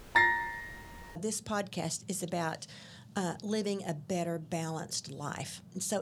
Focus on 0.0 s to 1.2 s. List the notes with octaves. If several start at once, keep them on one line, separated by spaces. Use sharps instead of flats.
A#5 A6 A#6 C7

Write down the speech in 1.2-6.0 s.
this podcast is about uh, living a better balanced life. So